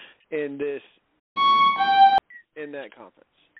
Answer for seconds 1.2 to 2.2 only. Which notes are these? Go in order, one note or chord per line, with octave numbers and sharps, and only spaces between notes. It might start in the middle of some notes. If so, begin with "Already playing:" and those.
C#6
G5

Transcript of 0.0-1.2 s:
in this